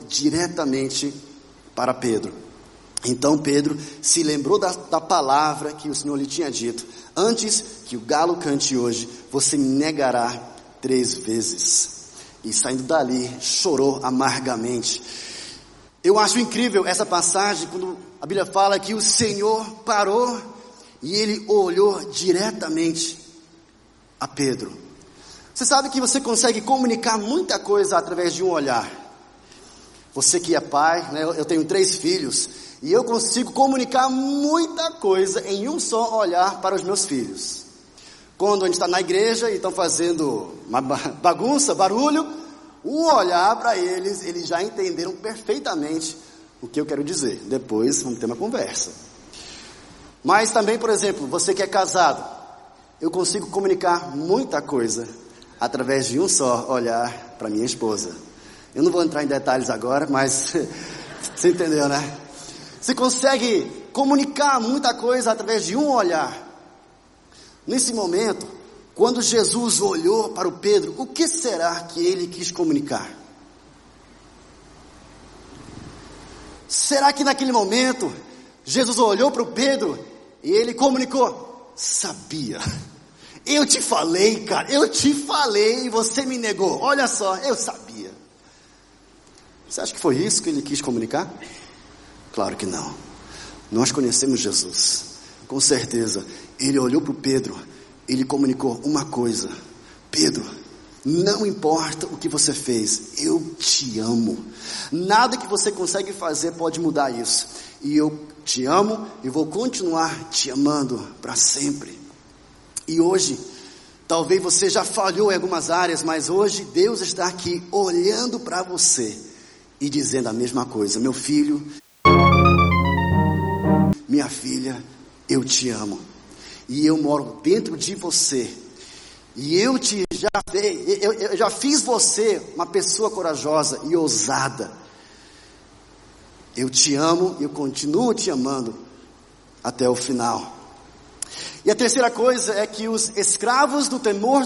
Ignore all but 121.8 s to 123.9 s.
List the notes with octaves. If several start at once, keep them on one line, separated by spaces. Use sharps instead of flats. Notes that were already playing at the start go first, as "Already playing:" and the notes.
F2 C#3 F3 C#6
C#6
D6
D#6
F2 C#3 F3 D6
C6
B5
A#5
F#2 D#3 G3
F#2 D#3 G3